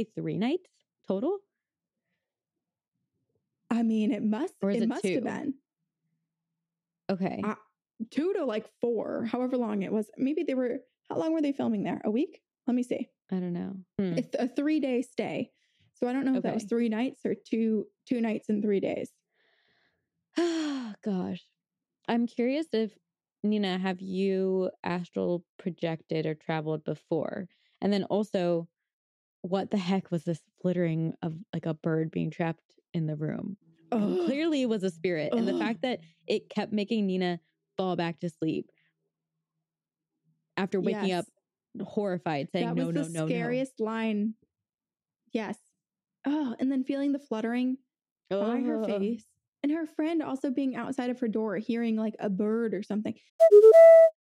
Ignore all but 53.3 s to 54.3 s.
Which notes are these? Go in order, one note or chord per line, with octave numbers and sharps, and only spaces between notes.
E5
G#4
A4
E5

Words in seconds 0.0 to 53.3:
three nights total? I mean, it must. Or it, it must two? have been Okay. Uh, two to like four, however long it was. Maybe they were. How long were they filming there? A week? Let me see. I don't know. Hmm. It's a three day stay. So I don't know if that was three nights or two two nights and three days. Oh, gosh. I'm curious if Nina, have you astral projected or traveled before? And then also, what the heck was this flittering of like a bird being trapped in the room? Ugh. Um, clearly, it was a spirit. And the fact that it kept making Nina fall back to sleep after waking Yes. up horrified, saying, that no, was no, the no, scariest line. Yes. Oh, and then feeling the fluttering no. by her face. And her friend also being outside of her door, hearing like a bird or something.